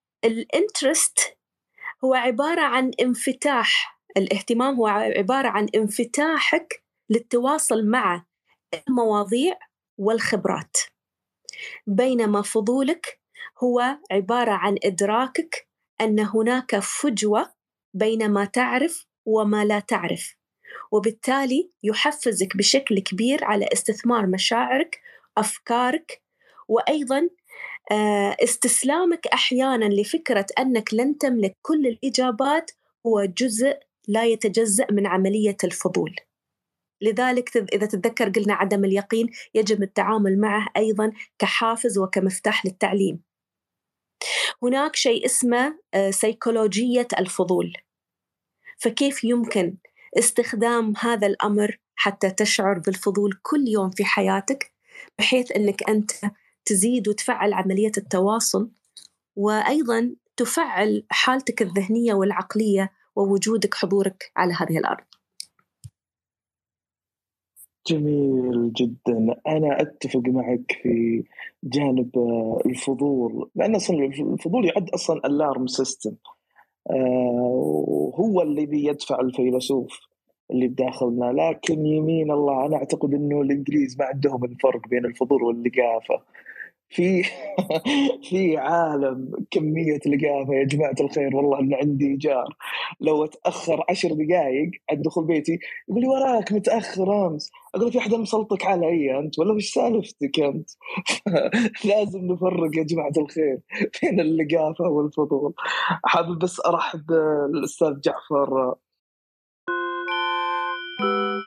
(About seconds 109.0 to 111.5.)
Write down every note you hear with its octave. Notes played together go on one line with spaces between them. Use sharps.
F4 C5 F#6
C5 A5 D7 G7
G#3 B3 G4 B4 E6 D7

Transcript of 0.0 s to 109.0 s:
الانترست هو عبارة عن انفتاح. الاهتمام هو عبارة عن انفتاحك للتواصل مع المواضيع والخبرات. بينما فضولك هو عبارة عن إدراكك أن هناك فجوة بين ما تعرف وما لا تعرف وبالتالي يحفزك بشكل كبير على استثمار مشاعرك أفكارك وأيضا استسلامك أحيانا لفكرة أنك لن تملك كل الإجابات هو جزء لا يتجزأ من عملية الفضول. لذلك إذا تتذكر قلنا عدم اليقين يجب التعامل معه أيضا كحافز وكمفتاح للتعليم. هناك شيء اسمه آه، سيكولوجية الفضول. فكيف يمكن استخدام هذا الأمر حتى تشعر بالفضول كل يوم في حياتك؟ بحيث أنك أنت تزيد وتفعل عملية التواصل وأيضا تفعل حالتك الذهنية والعقلية ووجودك حضورك على هذه الأرض. جميل جدا. أنا أتفق معك في جانب الفضول لأن الفضول يعد أصلا ألارم سيستم وهو اللي بيدفع الفيلسوف اللي بداخلنا. لكن يمين الله أنا أعتقد أنه الإنجليز ما عندهم الفرق بين الفضول واللقافة. في في عالم كمية لقافه يا جماعة الخير والله إن عندي جار. لو أتأخر عشر دقائق عند دخول بيتي يقول لي وراك متأخر أمس. أقول في أحد مسلطك علي أنت ولا وش سالفتك أنت؟ لازم نفرق يا جماعة الخير بين اللقافة والفضول. حابب بس أرحب الاستاذ جعفر